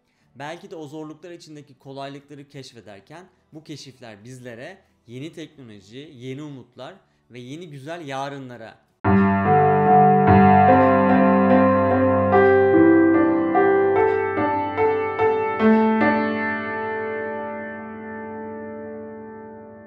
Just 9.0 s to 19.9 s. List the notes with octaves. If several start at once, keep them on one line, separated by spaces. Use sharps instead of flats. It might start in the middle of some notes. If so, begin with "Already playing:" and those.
G2
D3
D3
G2
C4
C4
C4
C4
G4
E3
D4
G4
A4
D4
A4
A4
A3
D4